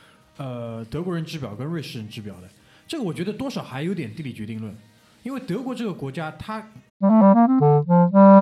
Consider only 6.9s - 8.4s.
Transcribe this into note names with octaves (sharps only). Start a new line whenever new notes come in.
G3
A3
G3
A#3
C4
D3
F3
G3